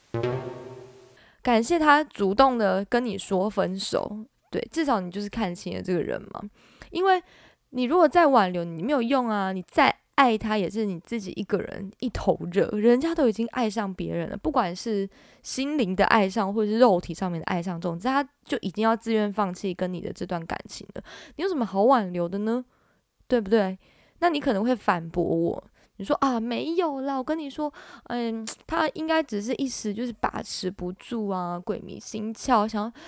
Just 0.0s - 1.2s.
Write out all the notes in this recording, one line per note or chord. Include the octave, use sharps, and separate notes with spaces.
A#2
B2
C3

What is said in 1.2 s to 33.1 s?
感谢他主动的跟你说分手。”对，至少你就是看清了这个人嘛。因为你如果再挽留，你没有用啊。你再爱他，也是你自己一个人一头热。人家都已经爱上别人了，不管是心灵的爱上，或者是肉体上面的爱上，总之他就已经要自愿放弃跟你的这段感情了。你有什么好挽留的呢？对不对？那你可能会反驳我。你说啊，没有啦，我跟你说，嗯，他应该只是一时就是把持不住啊，鬼迷心窍，想要